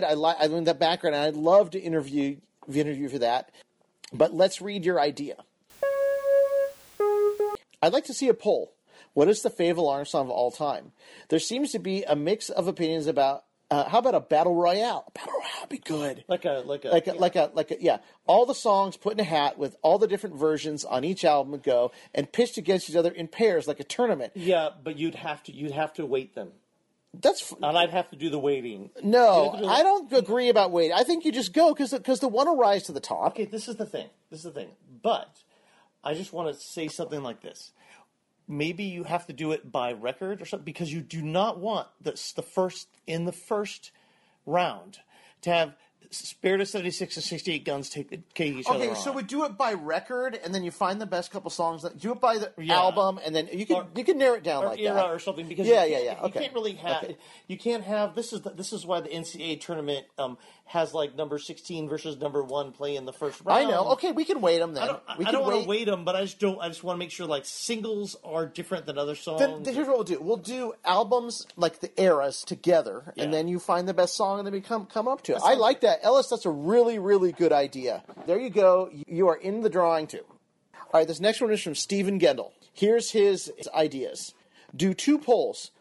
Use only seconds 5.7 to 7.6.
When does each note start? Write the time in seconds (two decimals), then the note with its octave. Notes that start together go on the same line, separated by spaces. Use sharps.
5.83 C#5
7.00 G#4
7.40 G#4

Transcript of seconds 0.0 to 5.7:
I like I learned that background, and I'd love to interview the interview for that. But let's read your idea.